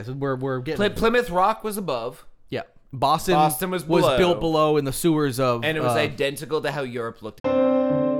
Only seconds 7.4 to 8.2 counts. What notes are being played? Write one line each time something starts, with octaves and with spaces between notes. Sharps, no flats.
C4 D4 C5
D3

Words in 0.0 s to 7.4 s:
So we're we're getting Ply- Plymouth Rock was above, yeah. Boston Boston was below. built below in the sewers of and it was uh, identical to how Europe looked